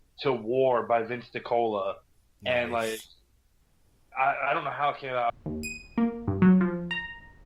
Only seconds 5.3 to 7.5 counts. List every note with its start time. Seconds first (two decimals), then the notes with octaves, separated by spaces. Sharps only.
5.46 D#2
5.63 D#7
5.98 A#3
6.28 G2
6.42 F#3
6.61 F3
6.91 A#5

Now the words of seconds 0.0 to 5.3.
to War by Vince DiCola, and like I, I don't know how it came out.